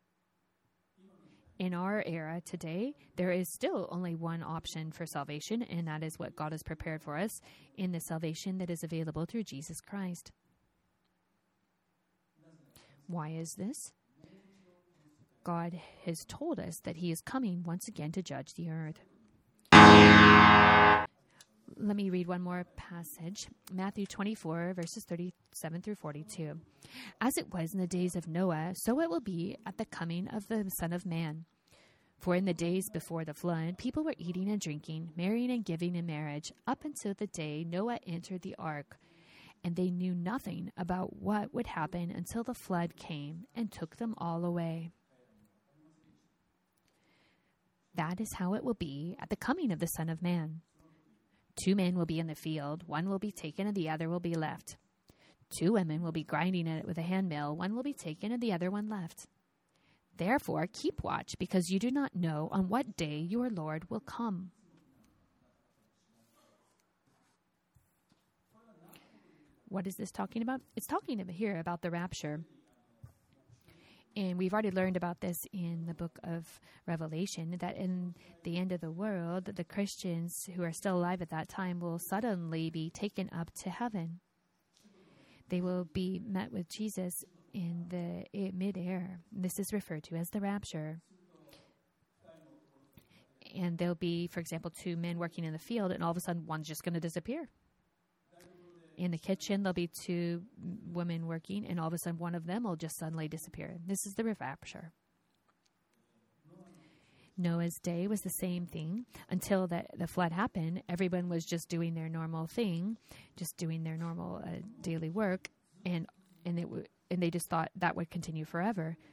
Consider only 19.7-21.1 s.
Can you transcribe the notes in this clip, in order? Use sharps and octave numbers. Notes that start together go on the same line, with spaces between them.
E2 G#2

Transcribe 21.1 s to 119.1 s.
Let me read one more passage Matthew 24, verses 37 through 42. As it was in the days of Noah, so it will be at the coming of the Son of Man. For in the days before the flood, people were eating and drinking, marrying and giving in marriage, up until the day Noah entered the ark. And they knew nothing about what would happen until the flood came and took them all away. That is how it will be at the coming of the Son of Man. Two men will be in the field, one will be taken and the other will be left. Two women will be grinding at it with a handmill, one will be taken and the other one left. Therefore, keep watch, because you do not know on what day your Lord will come. What is this talking about? It's talking here about the rapture. And we've already learned about this in the book of Revelation that in the end of the world, the Christians who are still alive at that time will suddenly be taken up to heaven. They will be met with Jesus in the eh, midair. This is referred to as the rapture. And there'll be, for example, two men working in the field, and all of a sudden one's just going to disappear. In the kitchen, there'll be two women working, and all of a sudden one of them will just suddenly disappear. This is the rapture. Noah's day was the same thing until the, the flood happened. Everyone was just doing their normal thing, just doing their normal uh, daily work, and and it w- and they just thought that would continue forever.